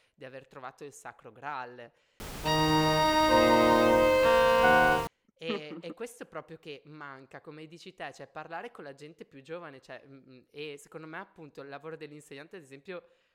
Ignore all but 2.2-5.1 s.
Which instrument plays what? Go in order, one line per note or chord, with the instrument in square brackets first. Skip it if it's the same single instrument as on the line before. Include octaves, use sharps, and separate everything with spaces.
[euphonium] D#3 [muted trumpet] D#4 [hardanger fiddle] A#5
[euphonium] A#2 [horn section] C5
[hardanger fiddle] A#3
[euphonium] D#2 [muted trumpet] F#5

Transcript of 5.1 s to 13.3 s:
E, e, questo proprio che manca, come dici te, cioè parlare con la gente più giovane, cioè, mm, mm, e secondo me appunto il lavoro dell'insegnante, ad esempio,